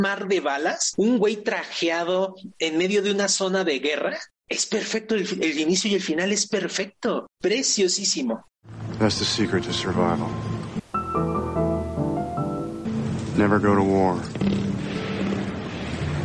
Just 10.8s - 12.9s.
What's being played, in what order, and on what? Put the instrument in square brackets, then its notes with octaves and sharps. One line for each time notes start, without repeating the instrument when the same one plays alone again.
[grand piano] E1 E6
E2 E3 A3 D6
E1 D6
E2 E3 A3 E5
E1
E2 D3 G3
E1 F5
E2 D3 G3 E6
A1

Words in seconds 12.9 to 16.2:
Never go to war.